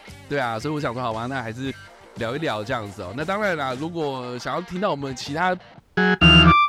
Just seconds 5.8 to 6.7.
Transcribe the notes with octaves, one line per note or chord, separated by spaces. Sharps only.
F#3 G#4
D#2 E3 F3 F7
D6